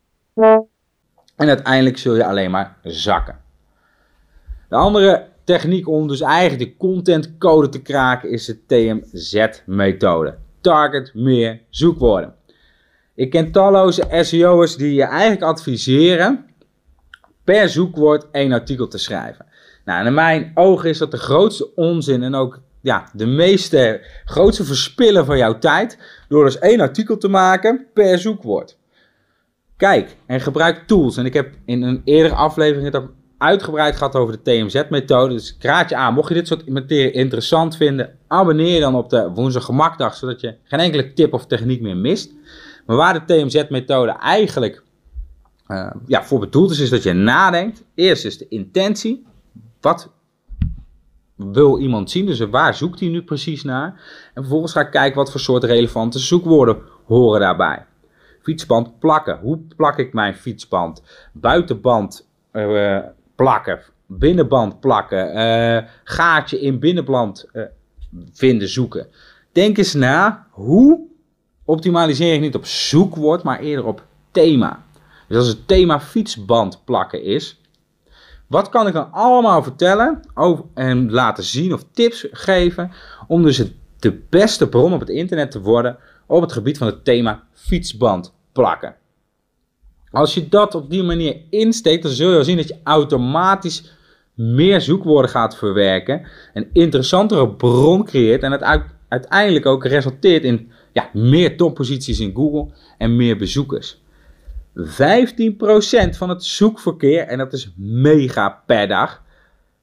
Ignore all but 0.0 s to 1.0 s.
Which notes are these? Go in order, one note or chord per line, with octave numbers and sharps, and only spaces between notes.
A3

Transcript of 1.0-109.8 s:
En uiteindelijk zul je alleen maar zakken. De andere techniek om dus eigenlijk de contentcode te kraken is de TMZ-methode. Target meer zoekwoorden. Ik ken talloze SEO'ers die je eigenlijk adviseren per zoekwoord één artikel te schrijven. Nou, in mijn ogen is dat de grootste onzin en ook ja, de meeste, grootste verspillen van jouw tijd. Door dus één artikel te maken per zoekwoord. Kijk en gebruik tools. En ik heb in een eerdere aflevering het ook uitgebreid gehad over de TMZ-methode. Dus ik je aan, mocht je dit soort materie interessant vinden, abonneer je dan op de Woensdag Gemakdag, zodat je geen enkele tip of techniek meer mist. Maar waar de TMZ-methode eigenlijk uh, ja, voor bedoeld is, is dat je nadenkt. Eerst is de intentie. Wat wil iemand zien? Dus waar zoekt hij nu precies naar? En vervolgens ga ik kijken wat voor soort relevante zoekwoorden horen daarbij. Fietsband plakken. Hoe plak ik mijn fietsband? Buitenband uh, plakken. Binnenband plakken. Uh, gaatje in binnenband uh, vinden, zoeken. Denk eens na, hoe optimaliseer ik niet op zoekwoord, maar eerder op thema. Dus als het thema fietsband plakken is, wat kan ik dan allemaal vertellen over, en laten zien of tips geven om dus het, de beste bron op het internet te worden op het gebied van het thema fietsband plakken. Als je dat op die manier insteekt, dan zul je zien dat je automatisch meer zoekwoorden gaat verwerken, een interessantere bron creëert en het uiteindelijk ook resulteert in ja, meer topposities in Google en meer bezoekers. 15% van het zoekverkeer, en dat is mega per dag,